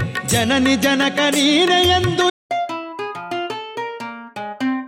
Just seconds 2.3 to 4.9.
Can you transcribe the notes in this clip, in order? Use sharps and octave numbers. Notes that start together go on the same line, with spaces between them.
F5
E4
G#4
F3
F4
A4
A#4
A#3
G#3
C4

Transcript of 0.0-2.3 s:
ಜನನಿ ಜನಕ ನೀನೆ ಎಂದು